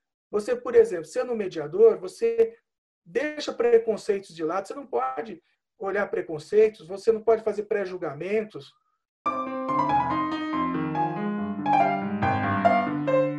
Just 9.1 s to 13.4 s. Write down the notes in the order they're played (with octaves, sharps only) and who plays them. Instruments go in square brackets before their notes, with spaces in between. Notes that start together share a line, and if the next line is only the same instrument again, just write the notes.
[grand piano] C4 [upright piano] D6
[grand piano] C4
[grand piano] D3 [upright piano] C6
[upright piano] B5
[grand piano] F1 [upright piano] G#5
[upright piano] B5
[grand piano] D#4 [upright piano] C6
[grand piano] D#4
[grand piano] F2 [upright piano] C6
[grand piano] D#3
[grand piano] F3 [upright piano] G#5
[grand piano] G#3
G2
D3
[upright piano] G#5
G5
[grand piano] G3 [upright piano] F5
[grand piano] G#2
[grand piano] G#1 [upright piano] G5
[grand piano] G2
[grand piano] B3 [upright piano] F5
[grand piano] D3
[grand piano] D3 [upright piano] C5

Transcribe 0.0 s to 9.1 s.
Você, por exemplo, sendo mediador, você deixa preconceitos de lado. Você não pode olhar preconceitos, você não pode fazer pré-julgamentos,